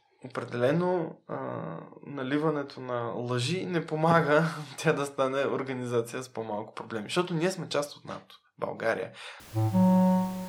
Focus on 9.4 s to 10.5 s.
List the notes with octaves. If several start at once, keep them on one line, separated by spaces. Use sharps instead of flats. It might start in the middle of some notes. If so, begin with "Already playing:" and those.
A2
F#3